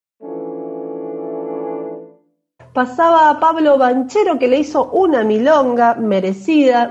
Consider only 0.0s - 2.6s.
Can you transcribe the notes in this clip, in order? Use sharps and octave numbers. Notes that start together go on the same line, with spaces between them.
E3 F3 A3 C#4 D4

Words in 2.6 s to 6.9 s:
pasaba a Pablo Banchero que le hizo una milonga, merecida